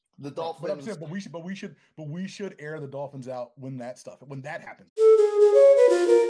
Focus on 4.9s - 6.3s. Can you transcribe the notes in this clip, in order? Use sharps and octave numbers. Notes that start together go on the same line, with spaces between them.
A4
G#4
G#4
C#5
B4
F4
A#4